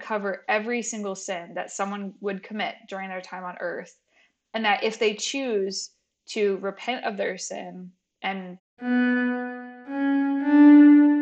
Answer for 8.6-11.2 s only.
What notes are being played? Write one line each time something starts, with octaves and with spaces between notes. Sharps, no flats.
B3
C#4
D4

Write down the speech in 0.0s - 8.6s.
cover every single sin that someone would commit during their time on earth. And that if they choose to repent of their sin and